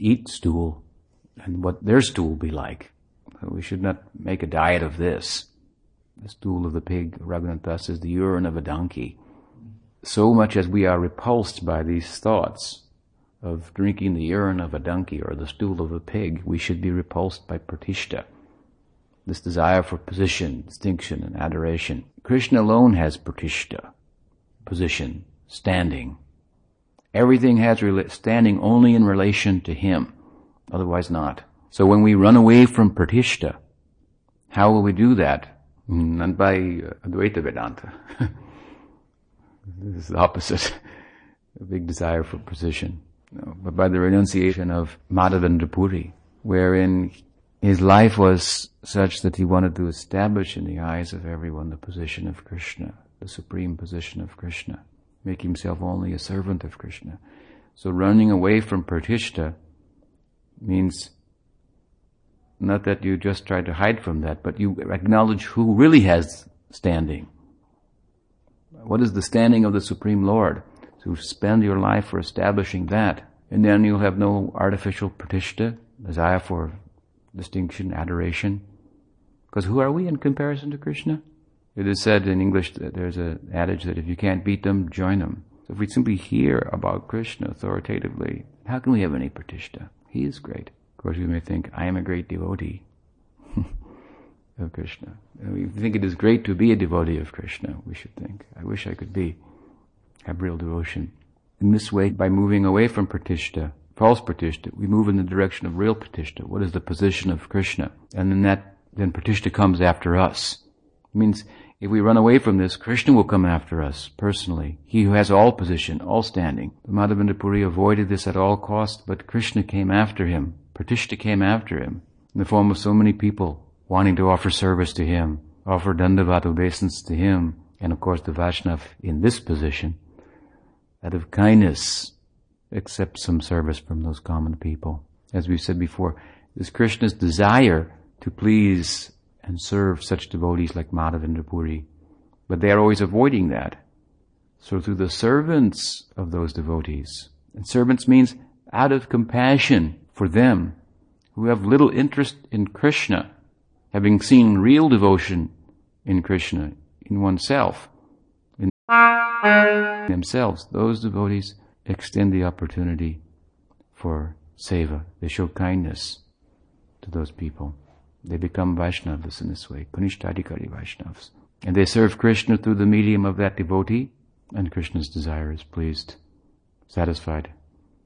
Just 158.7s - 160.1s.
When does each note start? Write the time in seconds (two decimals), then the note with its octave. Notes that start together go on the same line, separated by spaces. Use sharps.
158.90 A#3
159.44 G#3